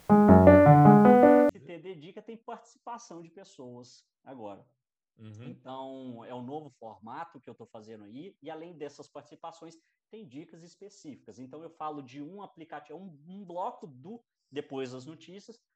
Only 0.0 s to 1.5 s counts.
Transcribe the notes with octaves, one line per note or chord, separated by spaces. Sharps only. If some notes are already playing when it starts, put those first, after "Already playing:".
G#3
F#2
D4
D3
G#3
B3
D4